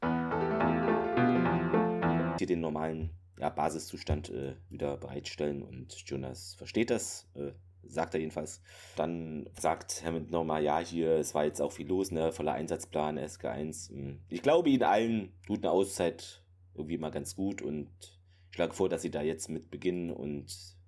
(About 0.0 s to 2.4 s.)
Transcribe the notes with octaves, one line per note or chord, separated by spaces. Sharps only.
E2 B3 B4
E2 A4
G4
A3 A4
E2 F4
G4
F4
G4
A3 F4
G4
F4
G4
B2 F4
G4
F3 F4
E2
F3 A3 F4
E2 E3 E4
C4